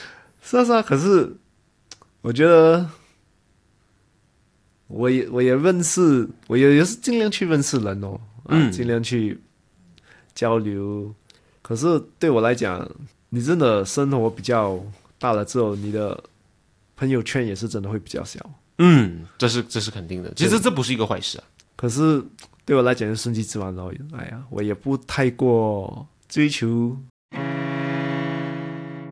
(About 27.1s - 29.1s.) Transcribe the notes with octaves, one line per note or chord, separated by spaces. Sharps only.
C#3 E3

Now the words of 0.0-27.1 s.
是啊是啊，可是我觉得我也我也认识，我也也是尽量去认识人哦，啊，嗯尽量去交流。可是对我来讲，你真的生活比较大了之后，你的朋友圈也是真的会比较小。嗯，这是这是肯定的。其实这不是一个坏事啊。可是对我来讲，就顺其自然咯。哎呀，我也不太过追求